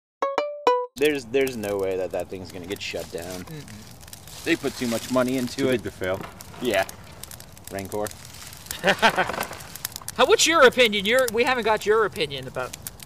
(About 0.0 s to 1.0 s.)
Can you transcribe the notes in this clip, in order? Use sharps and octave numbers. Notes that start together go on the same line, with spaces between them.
C#5
D5
B4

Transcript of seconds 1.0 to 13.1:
There's there's no way that that thing's gonna get shut down. They put too much money into Too it. big to fail. Yeah. Rancor. How, what's your opinion? Your we haven't got your opinion about